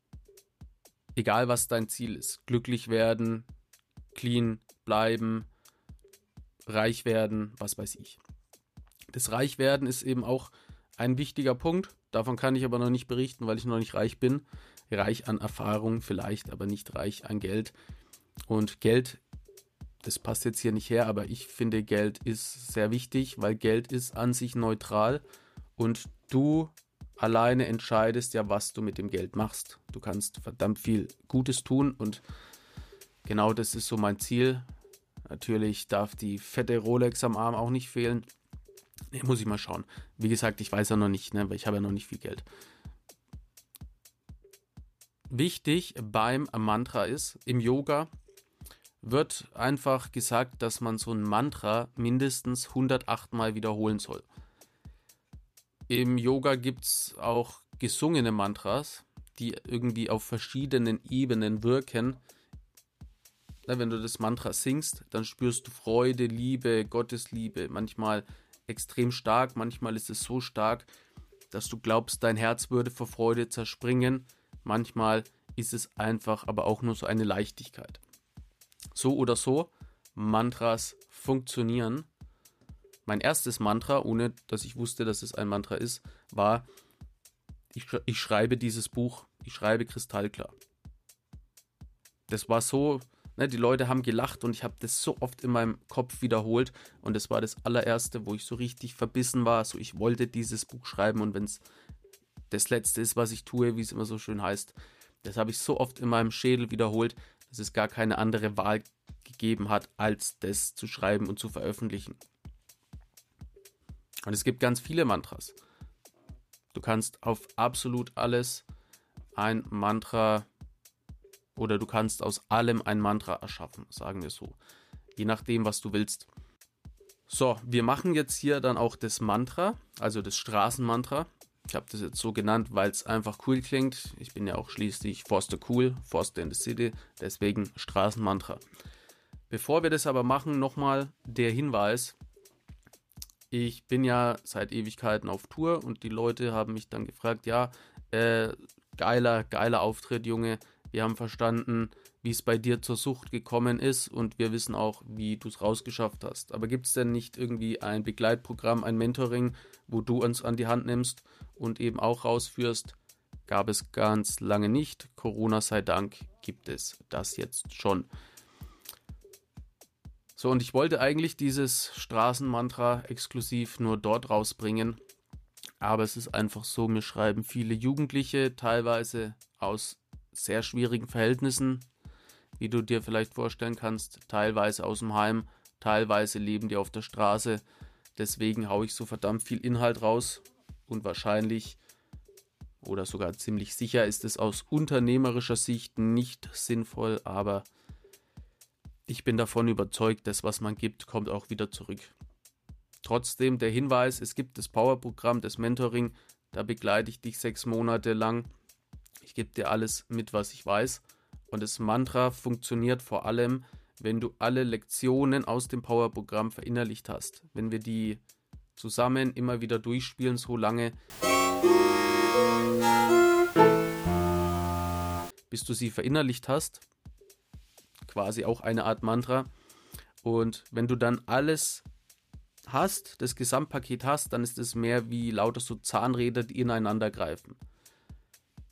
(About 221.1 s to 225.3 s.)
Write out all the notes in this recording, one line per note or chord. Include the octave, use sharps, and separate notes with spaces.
F#2 G4 C5 D#5 E5 G5 C#6
G#2 A#3 F4 F#4 C#5 D#5 A5
A#2 B4
D4 G#4 A#4 G#5
F4 E5
E3 A3 A4
F2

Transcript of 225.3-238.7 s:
bis du sie verinnerlicht hast. Quasi auch eine Art Mantra. Und wenn du dann alles hast, das Gesamtpaket hast, dann ist es mehr wie lauter so Zahnräder, die ineinander greifen.